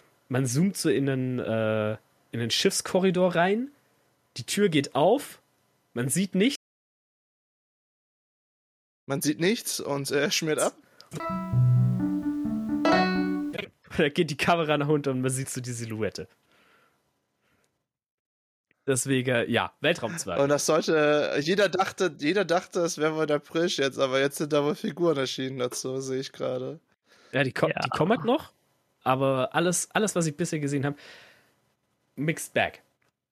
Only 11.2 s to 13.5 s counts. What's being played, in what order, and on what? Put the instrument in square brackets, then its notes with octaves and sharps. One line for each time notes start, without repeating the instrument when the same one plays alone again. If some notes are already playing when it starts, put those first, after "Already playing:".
Already playing: [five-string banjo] E4
[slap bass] F#3
B2
F#3
D4
D4
A3
D4
[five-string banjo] E4
[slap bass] F#3 [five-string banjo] F#4
[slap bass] D4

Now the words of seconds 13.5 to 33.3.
da geht die Kamera nach unten und man sieht so die Silhouette. Deswegen, ja, Weltraumzwerg. Und das sollte, jeder dachte, jeder dachte, es wäre wohl der Prisch jetzt, aber jetzt sind da wohl Figuren erschienen dazu, sehe ich gerade. Ja, die, ko Ja. die kommen noch, aber alles, alles, was ich bisher gesehen habe, mixed bag.